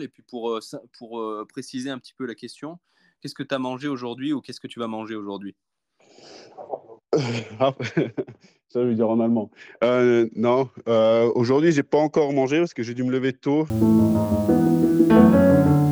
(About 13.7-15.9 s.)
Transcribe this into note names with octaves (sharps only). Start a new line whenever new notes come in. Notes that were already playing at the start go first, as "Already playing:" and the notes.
Already playing: A2
E3 A3
G#2
G#2
G#2
E3 B3
E3
E3
E3
A3
F#2 B3
F#2 C#4
D3
D3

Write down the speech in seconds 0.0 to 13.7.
Et puis pour pour préciser un petit peu la question, qu'est-ce que tu as mangé aujourd'hui ou qu'est-ce que tu vas manger aujourd'hui? Ça, je vais dire en allemand. Euh, non, euh, aujourd'hui, j'ai pas encore mangé parce que j'ai dû me lever tôt